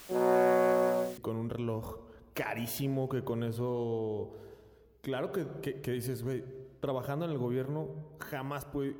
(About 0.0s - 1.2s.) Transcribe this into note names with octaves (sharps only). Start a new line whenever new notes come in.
B2 F#3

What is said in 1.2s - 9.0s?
con un reloj carísimo que con eso... Claro que, que- que dices, güey, trabajando en el gobierno, jamás pudi-